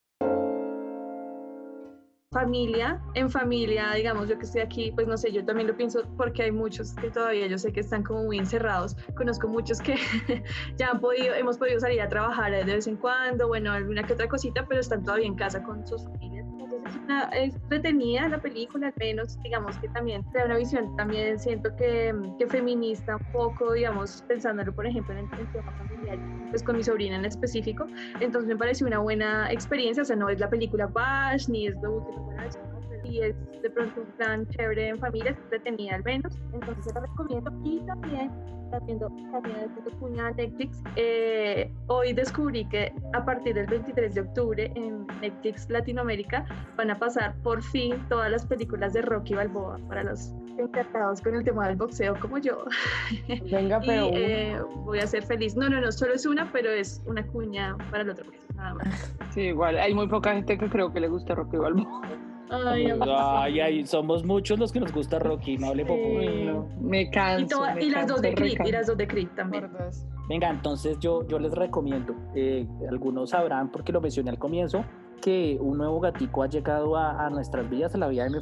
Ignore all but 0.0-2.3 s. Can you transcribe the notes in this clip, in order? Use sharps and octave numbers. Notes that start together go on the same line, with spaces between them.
A3 C#4 D#4 A4 C5 F5